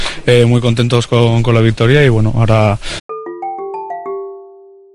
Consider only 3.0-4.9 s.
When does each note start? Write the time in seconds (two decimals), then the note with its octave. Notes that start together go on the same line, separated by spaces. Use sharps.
3.09 A4
3.26 F4
3.42 G5
3.59 G4
3.74 A5
3.90 F5
4.06 G4